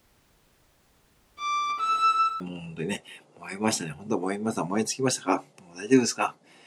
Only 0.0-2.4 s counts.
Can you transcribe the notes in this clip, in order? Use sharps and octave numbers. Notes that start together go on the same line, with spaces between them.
D6
E6